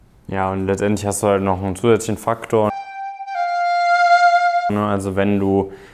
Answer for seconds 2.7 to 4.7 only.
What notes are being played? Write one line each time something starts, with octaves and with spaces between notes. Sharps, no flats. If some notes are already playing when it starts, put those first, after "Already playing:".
Already playing: G5
G5
F5